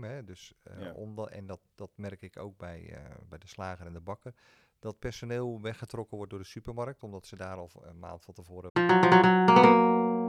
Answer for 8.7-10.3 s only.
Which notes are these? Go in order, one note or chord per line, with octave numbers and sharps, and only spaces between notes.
F3
F#3
F3
F#3
F#3
A#3
B3
A#3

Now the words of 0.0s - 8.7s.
Hè? Dus, Ja. onder, en dat, dat merk ik ook bij, bij de slager en de bakker. Dat personeel weggetrokken wordt door de supermarkt, omdat ze daar al een maand van tevoren